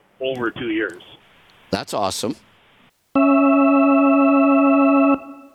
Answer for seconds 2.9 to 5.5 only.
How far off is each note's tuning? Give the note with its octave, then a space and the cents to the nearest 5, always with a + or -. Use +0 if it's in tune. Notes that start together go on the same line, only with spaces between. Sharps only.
C#4 +0 E5 +0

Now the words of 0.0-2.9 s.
over two years. That's awesome.